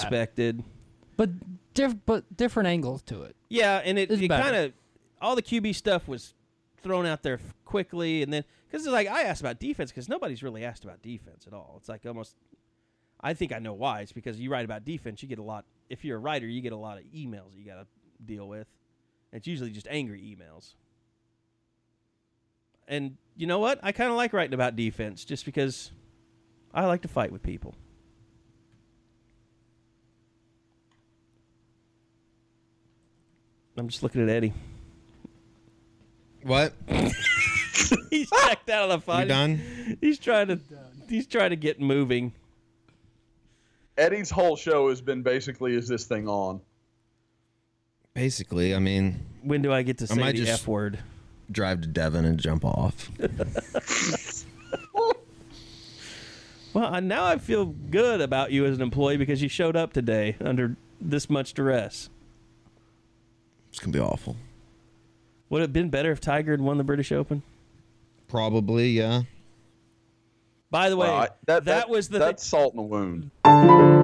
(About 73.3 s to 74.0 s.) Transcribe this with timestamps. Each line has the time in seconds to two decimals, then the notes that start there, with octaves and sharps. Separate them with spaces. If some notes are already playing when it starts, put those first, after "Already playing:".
73.45 D3 A5
73.62 F3
73.69 B5
73.79 D3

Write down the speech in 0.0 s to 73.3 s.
expected. but diff- but different angles to it. Yeah, and it, It's it kind of all the QB stuff was thrown out there quickly, and then because it's like I asked about defense because nobody's really asked about defense at all. It's like almost. I think I know why. It's because you write about defense, you get a lot. If you're a writer, you get a lot of emails that you got to deal with. It's usually just angry emails. And you know what? I kind of like writing about defense just because I like to fight with people. I'm just looking at Eddie. What? He's checked out of the fight. You done? He's trying to. He's trying to get moving. Eddie's whole show has been basically, is this thing on? Basically, I mean, When do I get to say might the just- F word? drive to Devon and jump off. Well, now I feel good about you as an employee because you showed up today under this much duress. It's gonna be awful. Would it have been better if Tiger had won the British Open? Probably, yeah. By the way, Well, I- that, was the that's thi- salt in the wound.